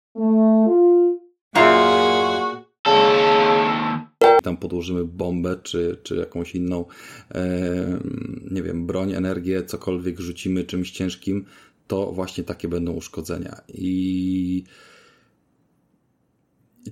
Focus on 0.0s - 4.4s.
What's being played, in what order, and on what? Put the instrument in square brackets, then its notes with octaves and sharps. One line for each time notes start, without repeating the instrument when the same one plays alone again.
[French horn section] A3
F4
[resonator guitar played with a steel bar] F#2 F4 [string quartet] A#2 G#4 [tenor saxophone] F#4
[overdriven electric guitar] D#2 A4 [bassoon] C#3
[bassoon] A#2 [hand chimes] A#4 G5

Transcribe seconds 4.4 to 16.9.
tam podłożymy bombę, czy, czy jakąś inną, yy, nie wiem, broń, energię, cokolwiek rzucimy czymś ciężkim, to właśnie takie będą uszkodzenia. I, i